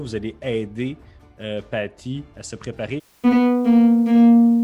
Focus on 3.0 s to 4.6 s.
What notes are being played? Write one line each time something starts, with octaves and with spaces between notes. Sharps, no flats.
B3
A#3
A#3